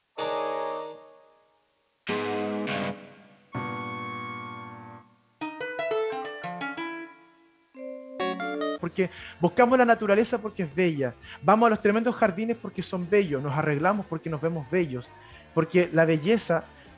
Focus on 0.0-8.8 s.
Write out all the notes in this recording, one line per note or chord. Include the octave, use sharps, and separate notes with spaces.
D#3 D4 D#4 G#4 C#5 D#5 A#5 D6
G#2 B3 G#4
C#2 G2
G2 A#2 B3 C#6
D#4
B4
E5
A4
C4
D5
F3
C#4
E4
C4 C5 D5
F#3 A3 C#4 F#4 C#5
D4 A4 D5 F5
D#5